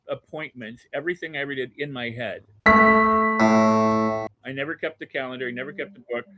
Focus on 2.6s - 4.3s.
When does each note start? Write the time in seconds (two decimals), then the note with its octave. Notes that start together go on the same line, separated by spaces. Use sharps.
2.66 A3 B6
3.40 A2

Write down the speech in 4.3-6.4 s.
I never kept the calendar i never kept the book.